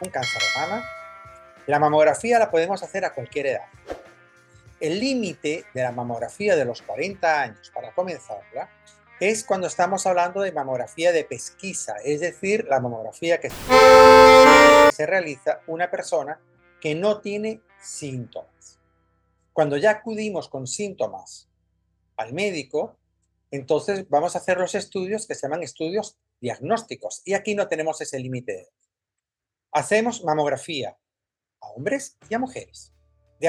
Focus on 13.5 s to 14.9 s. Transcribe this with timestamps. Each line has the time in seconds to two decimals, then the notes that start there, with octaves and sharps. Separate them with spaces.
13.70 C4 A4
14.45 D4 A#4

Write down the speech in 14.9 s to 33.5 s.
se realiza una persona que no tiene síntomas. Cuando ya acudimos con síntomas al médico, entonces vamos a hacer los estudios que se llaman estudios diagnósticos y aquí no tenemos ese límite. Hacemos mamografía a hombres y a mujeres. De